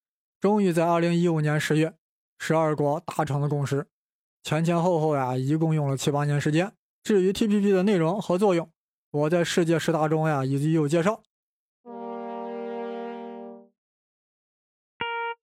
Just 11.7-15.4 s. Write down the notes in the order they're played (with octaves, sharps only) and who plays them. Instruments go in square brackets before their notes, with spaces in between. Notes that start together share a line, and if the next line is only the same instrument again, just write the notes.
[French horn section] G3 A#3
[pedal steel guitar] A#4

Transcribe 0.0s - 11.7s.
终于在2015年10月，十二国达成了共识。前前后后呀，一共用了七八年时间。至于 TPP 的内容和作用，我在世界十大中呀已经有介绍。